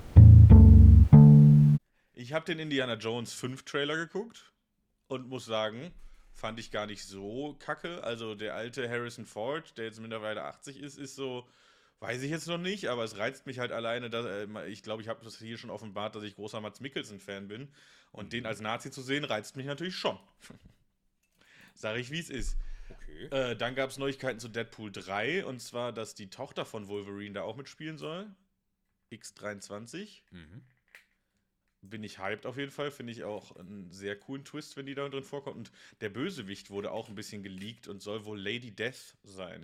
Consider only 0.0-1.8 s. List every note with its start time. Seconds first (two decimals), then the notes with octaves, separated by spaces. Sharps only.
0.16 E2 A2
0.50 C#2 F#2 A3
1.13 D3 A3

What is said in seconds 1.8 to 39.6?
Ich habe den Indiana Jones 5 Trailer geguckt und muss sagen, fand ich gar nicht so kacke. Also der alte Harrison Ford, der jetzt mittlerweile 80 ist, ist so, weiß ich jetzt noch nicht, aber es reizt mich halt alleine, dass, äh, ich glaube, ich habe das hier schon offenbart, dass ich großer Mats Mikkelsen-Fan bin. Und den als Nazi zu sehen, reizt mich natürlich schon. Sag ich, wie es ist. Okay. Äh, dann gab es Neuigkeiten zu Deadpool 3, und zwar, dass die Tochter von Wolverine da auch mitspielen soll. X23. Mhm bin ich hyped auf jeden Fall. Finde ich auch einen sehr coolen Twist, wenn die da drin vorkommt. Und der Bösewicht wurde auch ein bisschen geleakt und soll wohl Lady Death sein.